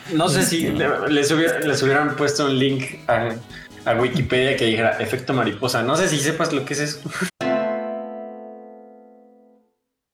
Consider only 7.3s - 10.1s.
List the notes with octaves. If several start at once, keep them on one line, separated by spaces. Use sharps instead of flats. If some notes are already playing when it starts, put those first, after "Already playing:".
A3 B3 C4 F4 A4 E5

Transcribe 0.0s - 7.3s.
No sé si le- les, hubiera- les hubieran puesto un link a, a Wikipedia que dijera efecto mariposa. No sé si sepas lo que es eso.